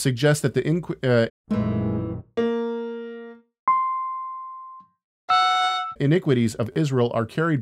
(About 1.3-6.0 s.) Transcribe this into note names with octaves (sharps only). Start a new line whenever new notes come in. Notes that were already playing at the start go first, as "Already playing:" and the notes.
A#1 F#2 D#3 E3 G#3 A3
A#3
C6
F#5 E6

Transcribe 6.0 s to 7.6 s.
iniquities of Israel are carried